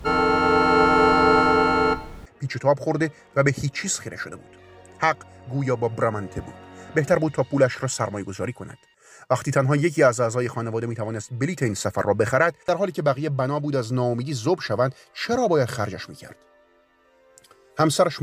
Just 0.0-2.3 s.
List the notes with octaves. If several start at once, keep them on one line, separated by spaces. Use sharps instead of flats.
F2 D#3 A4 F6